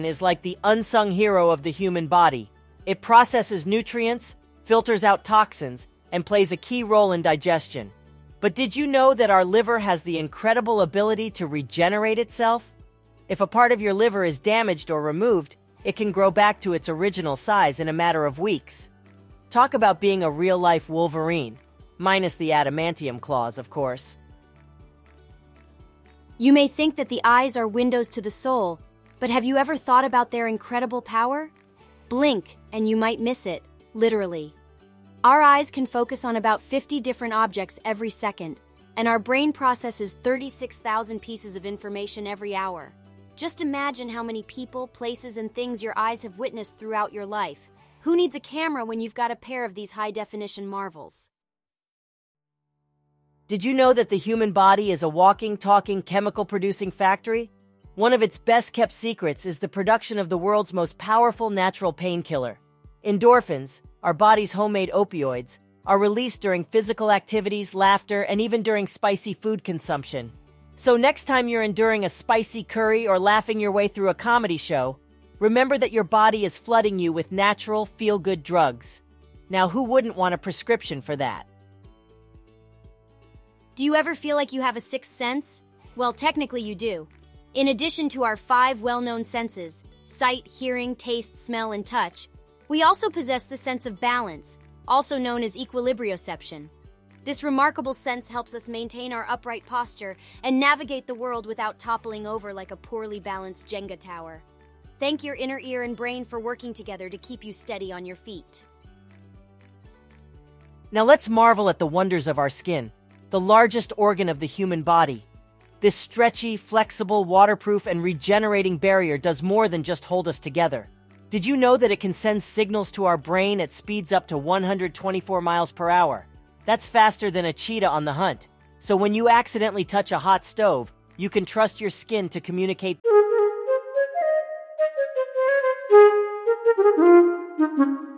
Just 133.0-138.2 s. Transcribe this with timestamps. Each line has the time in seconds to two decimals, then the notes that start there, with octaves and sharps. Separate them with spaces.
133.05 A#4
133.11 G#4
133.30 A#4
133.39 G#4
133.67 C5
133.95 C#5
134.15 F5
134.22 D#5
134.79 D#5
134.97 C#5
135.16 C5
135.35 C5
135.48 C#5
135.62 C5
135.90 G#4
136.46 A#4
136.65 A#4
136.77 G4
136.84 G#4
136.97 D#4
137.02 F4
137.58 D#4
137.77 C#4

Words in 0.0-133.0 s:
is like the unsung hero of the human body. It processes nutrients, filters out toxins, and plays a key role in digestion. But did you know that our liver has the incredible ability to regenerate itself? If a part of your liver is damaged or removed, it can grow back to its original size in a matter of weeks. Talk about being a real life Wolverine, minus the adamantium claws, of course. You may think that the eyes are windows to the soul, but have you ever thought about their incredible power? Blink, and you might miss it, literally. Our eyes can focus on about 50 different objects every second, and our brain processes 36,000 pieces of information every hour. Just imagine how many people, places, and things your eyes have witnessed throughout your life. Who needs a camera when you've got a pair of these high definition marvels? Did you know that the human body is a walking, talking, chemical producing factory? One of its best kept secrets is the production of the world's most powerful natural painkiller. Endorphins, our body's homemade opioids, are released during physical activities, laughter, and even during spicy food consumption. So, next time you're enduring a spicy curry or laughing your way through a comedy show, remember that your body is flooding you with natural, feel good drugs. Now, who wouldn't want a prescription for that? Do you ever feel like you have a sixth sense? Well, technically you do. In addition to our five well known senses sight, hearing, taste, smell, and touch we also possess the sense of balance, also known as equilibrioception. This remarkable sense helps us maintain our upright posture and navigate the world without toppling over like a poorly balanced Jenga tower. Thank your inner ear and brain for working together to keep you steady on your feet. Now let's marvel at the wonders of our skin the largest organ of the human body. This stretchy, flexible, waterproof, and regenerating barrier does more than just hold us together. Did you know that it can send signals to our brain at speeds up to 124 miles per hour? That's faster than a cheetah on the hunt. So when you accidentally touch a hot stove, you can trust your skin to communicate